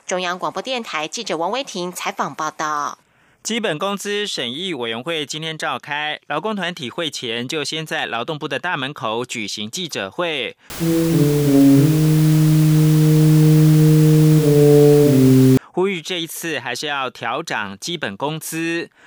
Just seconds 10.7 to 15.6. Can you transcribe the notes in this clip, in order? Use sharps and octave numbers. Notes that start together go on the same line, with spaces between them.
E3
D3
C#3
D#3
D3
C3